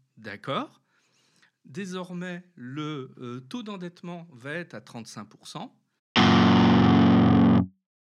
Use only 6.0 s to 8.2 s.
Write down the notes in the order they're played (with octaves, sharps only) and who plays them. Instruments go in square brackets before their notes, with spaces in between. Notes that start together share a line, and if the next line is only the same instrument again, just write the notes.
[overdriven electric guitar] F#2 A#2